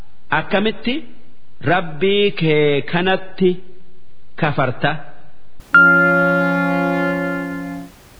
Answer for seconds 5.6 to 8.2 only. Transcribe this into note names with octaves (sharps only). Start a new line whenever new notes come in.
F3 C#4 F4 F6